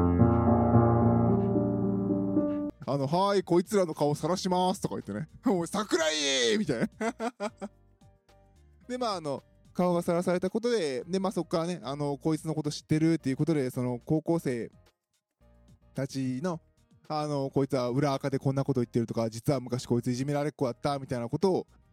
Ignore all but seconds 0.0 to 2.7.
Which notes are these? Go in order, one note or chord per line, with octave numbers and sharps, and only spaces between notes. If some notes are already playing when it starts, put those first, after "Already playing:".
Already playing: F2
A#2
A#1
A#2
A#1
G3
D4
G3
D4
D4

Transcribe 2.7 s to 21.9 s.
あの、はーい、こいつらの顔さらしますとか言ってね、 もう桜井みたいな。で、まあ、あの、顔がさらされたことで、で、まあ、そっからね、あの、こいつのこと知ってるっていうことで、その、高校生たちの、あの、こいつは裏垢でこんなこと言ってるとか、実は昔こいついじめられっ子だった、みたいなことを